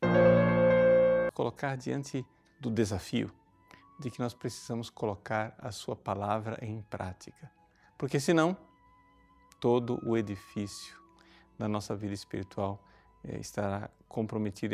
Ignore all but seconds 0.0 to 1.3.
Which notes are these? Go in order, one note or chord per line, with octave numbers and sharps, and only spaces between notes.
A#1 A#2 F3 C5
C#5
C5
C#5
C5
C5